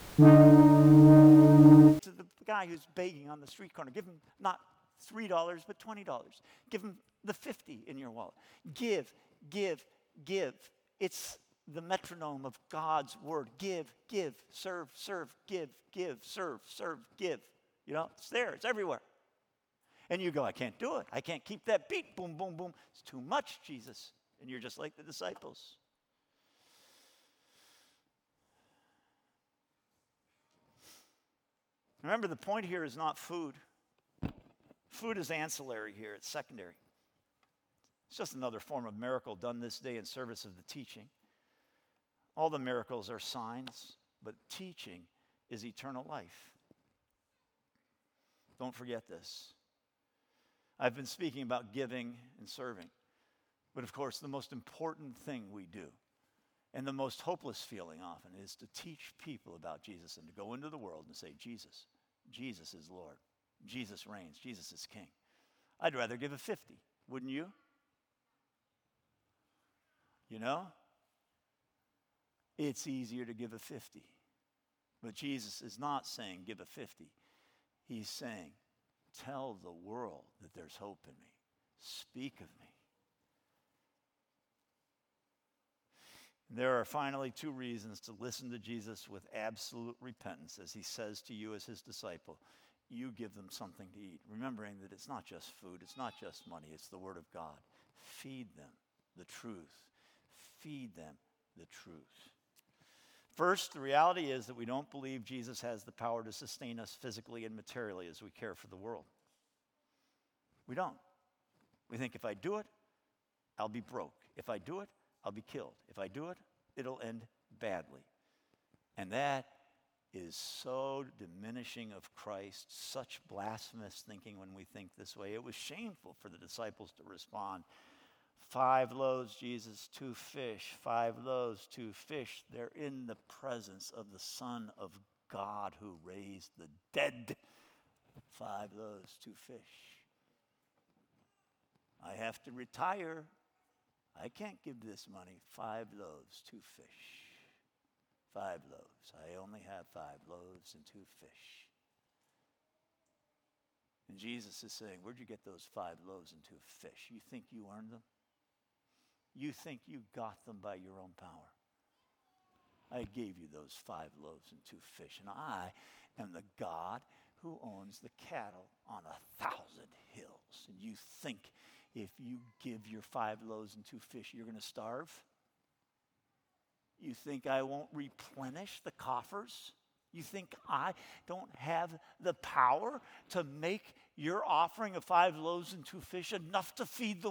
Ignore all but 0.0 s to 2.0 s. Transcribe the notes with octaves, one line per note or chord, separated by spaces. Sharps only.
D3 D#4